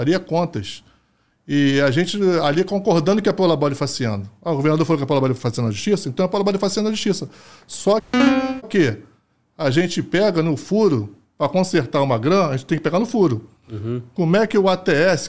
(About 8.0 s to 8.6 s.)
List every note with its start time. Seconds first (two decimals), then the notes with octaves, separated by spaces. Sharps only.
8.13 B3
8.20 C#4
8.27 C4